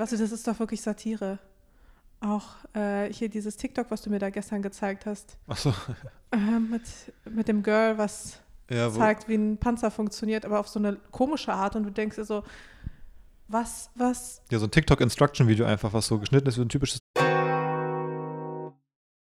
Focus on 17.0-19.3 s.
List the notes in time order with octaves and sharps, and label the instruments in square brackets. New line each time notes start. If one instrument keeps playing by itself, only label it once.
[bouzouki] D#3 C4 F#4 B4